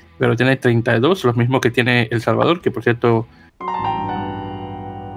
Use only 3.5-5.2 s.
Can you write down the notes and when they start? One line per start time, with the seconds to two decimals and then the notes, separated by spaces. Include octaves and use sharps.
3.60 F#3 C6
3.68 A#5
3.74 A5 C6
3.79 A1
3.84 G5 A#5
3.97 G2
4.08 F#5 A5
4.15 G2